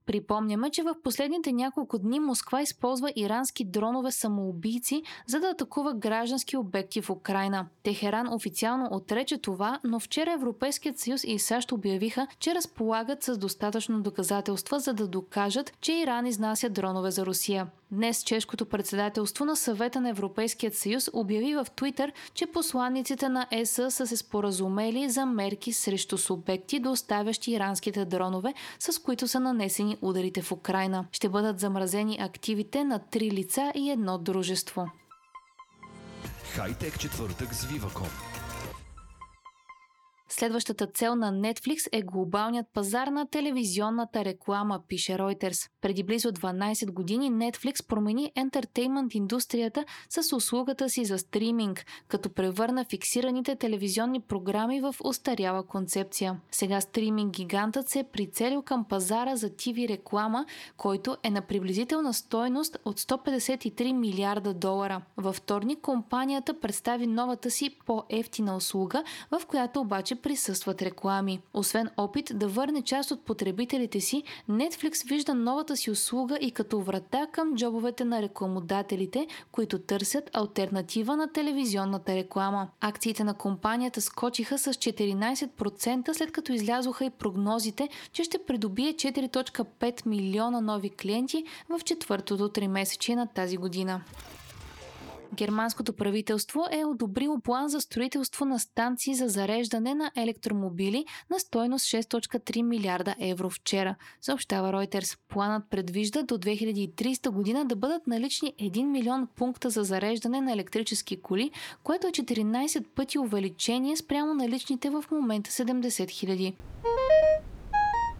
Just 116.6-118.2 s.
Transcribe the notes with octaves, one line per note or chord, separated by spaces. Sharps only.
A#4
C5
D#5
D#5
G#5
A#5